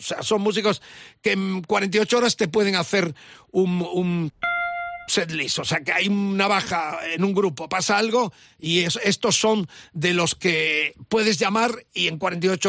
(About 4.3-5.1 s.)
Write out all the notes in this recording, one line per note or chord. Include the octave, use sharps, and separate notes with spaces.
F5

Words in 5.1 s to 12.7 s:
set list. O sea, que hay una baja en un grupo, pasa algo y estos son de los que puedes llamar y en 48